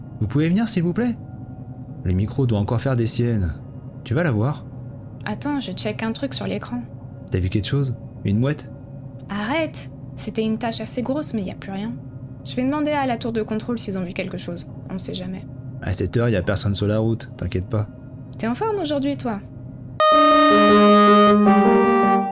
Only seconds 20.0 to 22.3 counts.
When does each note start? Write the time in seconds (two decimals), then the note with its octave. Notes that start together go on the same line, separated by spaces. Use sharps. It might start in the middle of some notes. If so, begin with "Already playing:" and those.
Already playing: D#5
20.12 D4
20.31 D4
20.50 G#3
20.69 G#3
20.88 G#3
21.07 G#3
21.27 G#3
21.46 G3 G4
21.65 A#3
21.84 A#3
22.03 G3